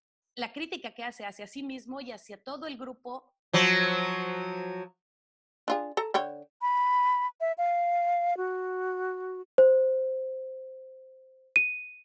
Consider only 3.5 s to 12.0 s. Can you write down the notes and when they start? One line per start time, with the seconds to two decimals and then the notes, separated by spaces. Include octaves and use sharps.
3.53 F3 F#3
5.68 D4 F4 G#4
5.97 A4 A#5
6.14 D3 C#5 G5
6.62 B5
7.41 E5
7.58 F5
8.37 F#4
9.58 C5
11.56 D#7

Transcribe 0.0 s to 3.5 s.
la crítica que hace hacia sí mismo y hacia todo el grupo